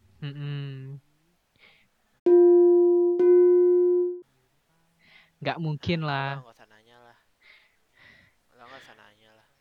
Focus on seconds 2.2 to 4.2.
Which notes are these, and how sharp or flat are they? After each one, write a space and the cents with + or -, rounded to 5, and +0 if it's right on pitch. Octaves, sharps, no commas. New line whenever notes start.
F4 +5
F4 +35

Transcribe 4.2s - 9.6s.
nggak mungkin lah. Nggak usah nanya lah. Nggak usah nanya lah.